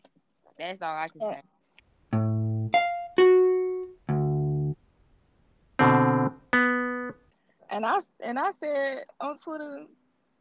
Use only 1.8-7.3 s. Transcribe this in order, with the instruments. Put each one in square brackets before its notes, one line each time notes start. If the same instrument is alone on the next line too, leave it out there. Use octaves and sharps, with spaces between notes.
[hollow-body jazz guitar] A2
F5
F#4
D2
[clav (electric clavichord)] B2 D3 C4
B3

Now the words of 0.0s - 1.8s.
That's all I can say.